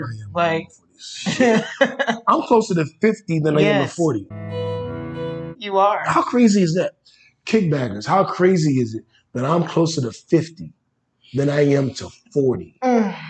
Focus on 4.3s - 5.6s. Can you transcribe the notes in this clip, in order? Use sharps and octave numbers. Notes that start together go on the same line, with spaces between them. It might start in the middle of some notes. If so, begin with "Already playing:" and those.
Already playing: G#2 E3
B4
E2 C#3 E3
B4